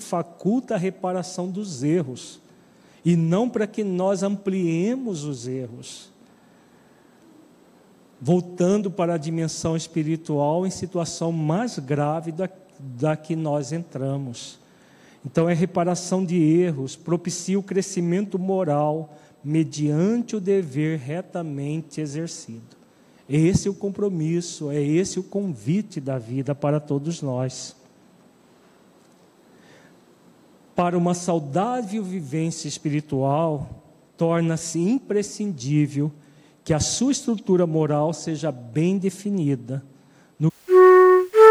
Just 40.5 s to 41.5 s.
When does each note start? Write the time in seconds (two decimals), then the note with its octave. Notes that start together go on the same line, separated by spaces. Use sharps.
40.69 F#4
41.35 A4